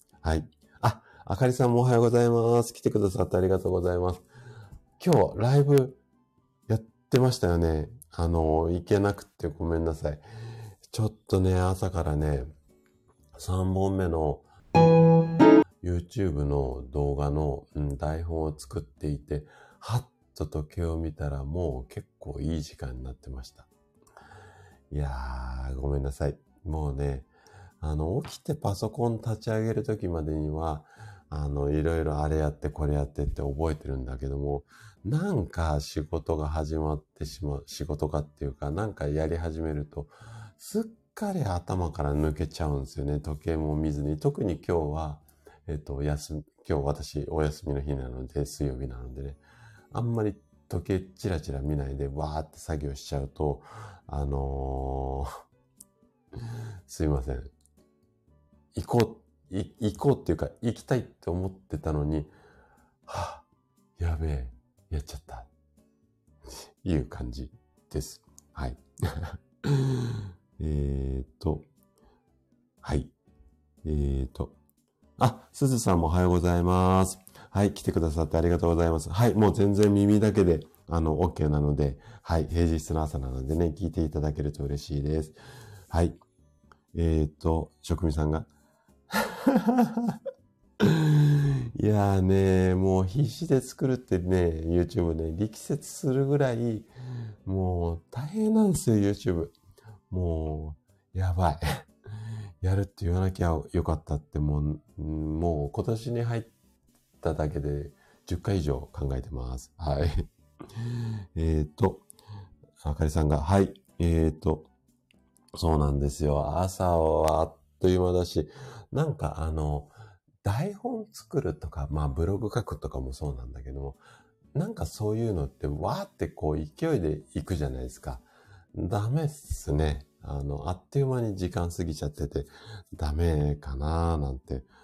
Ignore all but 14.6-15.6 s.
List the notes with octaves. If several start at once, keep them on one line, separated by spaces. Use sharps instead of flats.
E3 G#5
C#4 D#4 E4 A4